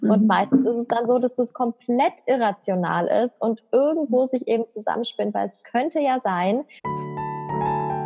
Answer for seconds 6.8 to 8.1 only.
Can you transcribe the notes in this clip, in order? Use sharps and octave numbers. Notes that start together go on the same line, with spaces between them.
D3 F#3 A3 B5
A5
D3 F#3 A3 A#5
G#5
A5
G5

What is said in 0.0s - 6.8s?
Und mhm. meistens ist es dann so, dass das komplett irrational ist und irgendwo sich eben zusammenspinnt, weil es könnte ja sein,